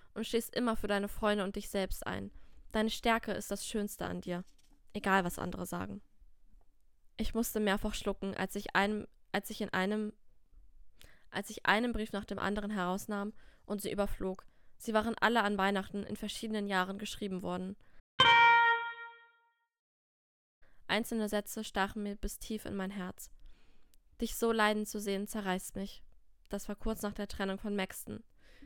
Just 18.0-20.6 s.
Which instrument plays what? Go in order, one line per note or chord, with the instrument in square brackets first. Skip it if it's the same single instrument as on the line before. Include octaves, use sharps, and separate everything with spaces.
[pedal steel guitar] C5
A#4